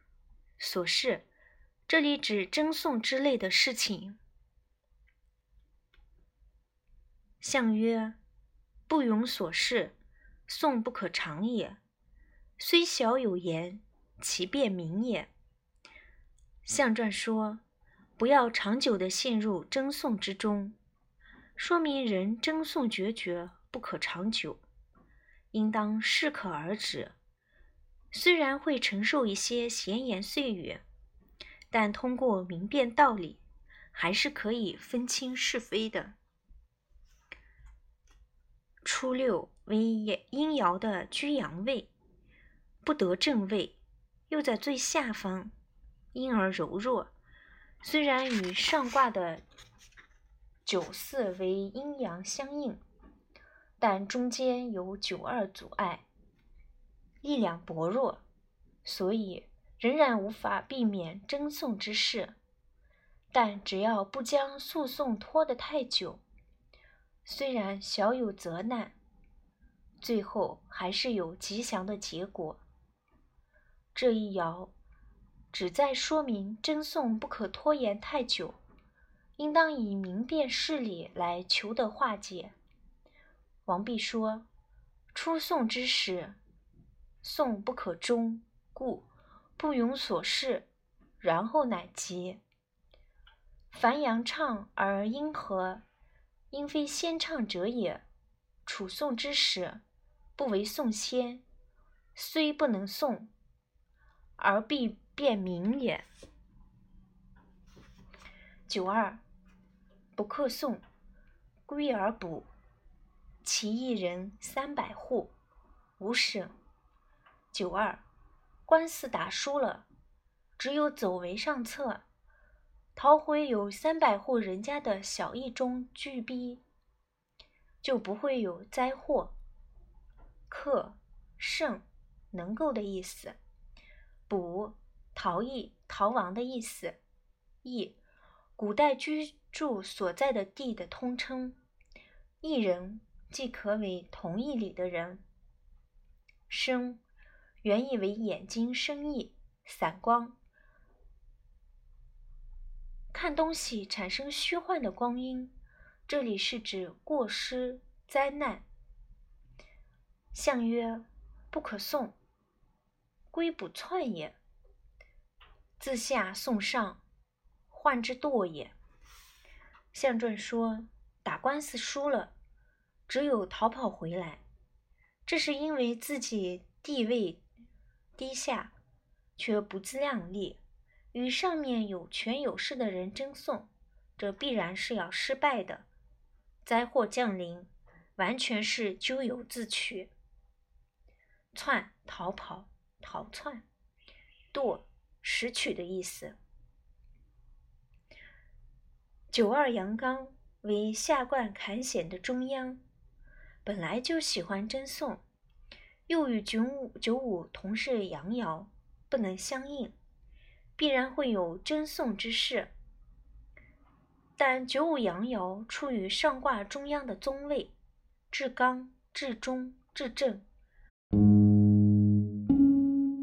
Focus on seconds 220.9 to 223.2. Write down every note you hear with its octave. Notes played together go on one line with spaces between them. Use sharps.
G#2
C#4